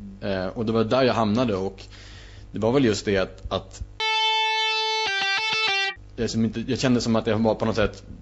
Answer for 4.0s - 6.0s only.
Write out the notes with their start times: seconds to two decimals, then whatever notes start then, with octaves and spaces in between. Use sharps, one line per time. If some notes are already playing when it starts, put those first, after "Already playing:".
Already playing: A4
5.07 G4
5.22 G4
5.38 A4
5.53 A4
5.68 G4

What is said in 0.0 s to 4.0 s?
Eh, och det var där jag hamnade och det var väl just det att, att